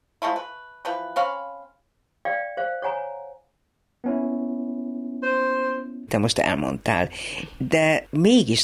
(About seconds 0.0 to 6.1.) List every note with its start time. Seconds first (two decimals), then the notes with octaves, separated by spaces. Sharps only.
0.22 F3 G#3 A3 E4
0.36 B4
0.85 E3 F3 B4
1.16 C4 C#4 F5 B5
2.25 D5 F5 G5
2.57 C5 F5
2.82 C#5 F#5 G#5 A#5
4.04 B3 C#4 E4
5.23 C5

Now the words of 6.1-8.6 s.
te most elmondtál, de mégis